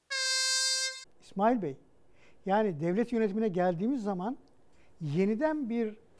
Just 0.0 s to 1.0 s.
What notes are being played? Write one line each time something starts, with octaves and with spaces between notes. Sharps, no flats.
C5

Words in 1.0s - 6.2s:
İsmail Bey, yani devlet yönetimine geldiğimiz zaman yeniden bir